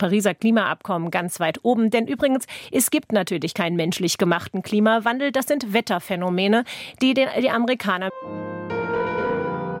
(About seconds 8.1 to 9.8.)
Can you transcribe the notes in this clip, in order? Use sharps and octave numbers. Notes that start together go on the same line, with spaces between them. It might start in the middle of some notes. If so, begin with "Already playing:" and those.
Already playing: C5
G#2 F3 A#3 D#4
A2 F3 A#3 D4 A#4
B4
A#4
F2 D3 G3 A#3 B4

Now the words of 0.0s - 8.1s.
Pariser Klimaabkommen ganz weit oben, denn übrigens übrigens, es gibt natürlich keinen menschlich gemachten Klimawandel. Das sind Wetterphänomene, die den, die Amerikaner